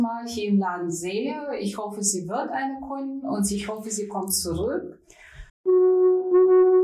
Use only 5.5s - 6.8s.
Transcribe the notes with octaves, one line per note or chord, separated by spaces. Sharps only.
F#4
F#4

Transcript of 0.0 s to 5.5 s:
Mal hier im Laden sehe, ich hoffe, sie wird eine Kundin und ich hoffe, sie kommt zurück.